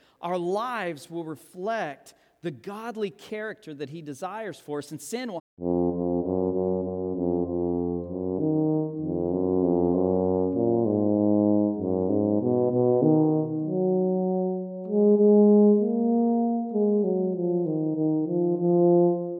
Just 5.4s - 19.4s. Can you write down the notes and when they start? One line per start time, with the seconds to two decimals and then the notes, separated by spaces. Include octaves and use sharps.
5.60 F2
5.93 F2
6.23 F#2
6.54 F#2
6.84 F#2
7.16 F2
7.46 F2
8.08 F#2
8.39 D#3
9.01 F2
9.32 F#2
9.63 F2
9.94 F#2
10.55 A#2
10.86 G#2
11.78 F#2
12.09 G#2
12.41 B2
12.71 B2
13.02 D#3
13.64 F#3
14.88 G#3
15.18 G#3
15.80 A#3
16.73 G#3
17.04 F#3
17.35 F3
17.66 D#3
17.96 D#3
18.27 F3
18.58 F3